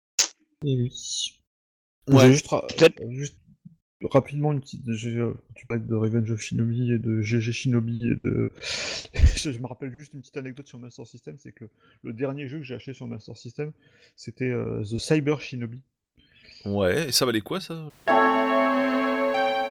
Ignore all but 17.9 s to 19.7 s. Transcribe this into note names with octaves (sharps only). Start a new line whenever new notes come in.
A3 C4 E4 C#5 E5 G5 G#5
C#5 G5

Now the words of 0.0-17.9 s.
Eh oui. Ouais. J'ai Juste, ra- Peut-être- juste rapidement une petite. euh, Tu parles de Revenge of Shinobi et de GG Shinobi et de. je, je me rappelle juste une petite anecdote sur Master System, c'est que le dernier jeu que j'ai acheté sur Master System, c'était euh, The Cyber Shinobi, Ouais, et ça valait quoi, ça?